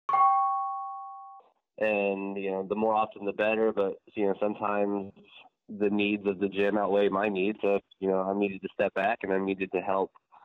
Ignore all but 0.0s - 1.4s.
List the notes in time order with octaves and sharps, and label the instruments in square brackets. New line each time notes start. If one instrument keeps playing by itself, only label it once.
[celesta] G5 C#6